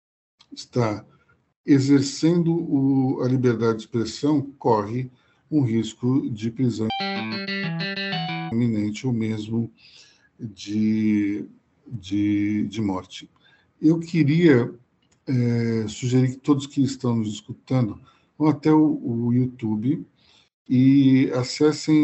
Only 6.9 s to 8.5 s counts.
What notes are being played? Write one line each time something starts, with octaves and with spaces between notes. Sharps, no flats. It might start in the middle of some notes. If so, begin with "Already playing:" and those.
Already playing: G5
G3
A2
G3
G3
E3
G3
G3
E3 F#5
E3